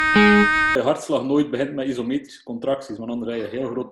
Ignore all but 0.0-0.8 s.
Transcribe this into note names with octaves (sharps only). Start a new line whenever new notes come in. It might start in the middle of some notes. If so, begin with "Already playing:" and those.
Already playing: D#4
G#3